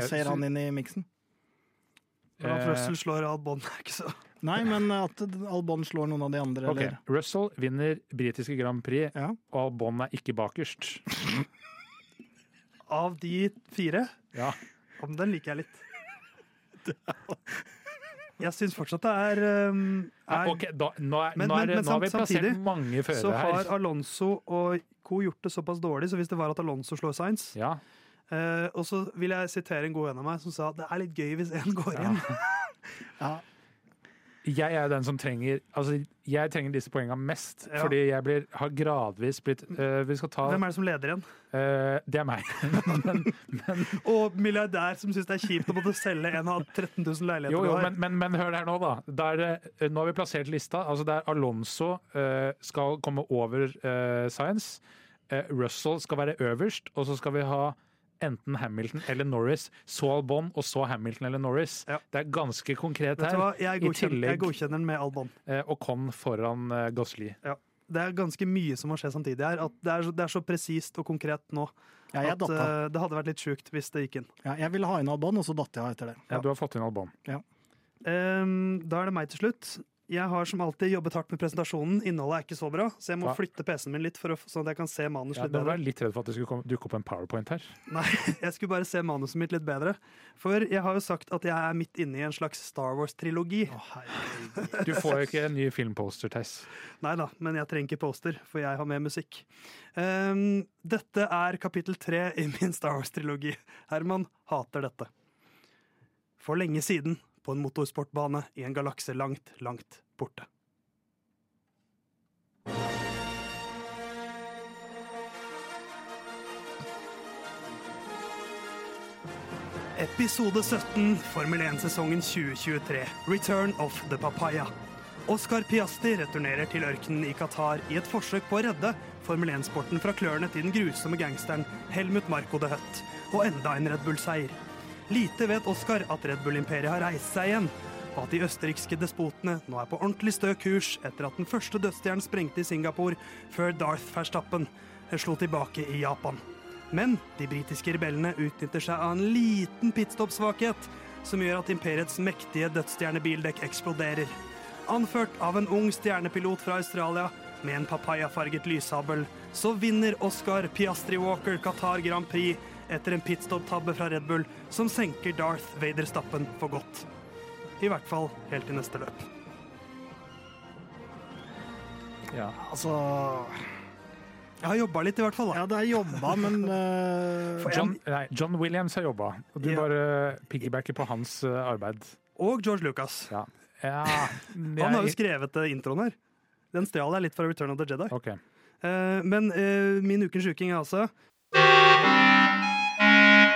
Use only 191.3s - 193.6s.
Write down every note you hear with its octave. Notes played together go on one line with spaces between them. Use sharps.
D#3 F#4 G4 C5
G3 C4 D4
G#5
G#3 C#4